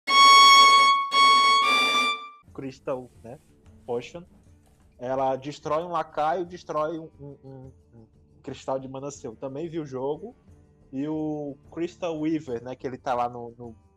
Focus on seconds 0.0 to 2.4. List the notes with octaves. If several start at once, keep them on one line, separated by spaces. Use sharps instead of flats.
C#6
C#6
D6